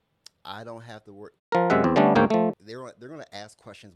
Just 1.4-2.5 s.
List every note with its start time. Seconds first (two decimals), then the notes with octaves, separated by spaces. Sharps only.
1.52 F3 A#4
1.70 F#2 C3 G#3 E5 F#5
1.84 E2 C4
1.96 D3 G3 A3 B3 C#4 D4
2.15 D2 G#2 A#3 C#5 G5
2.30 F3 A3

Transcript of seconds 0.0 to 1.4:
I don't have to work.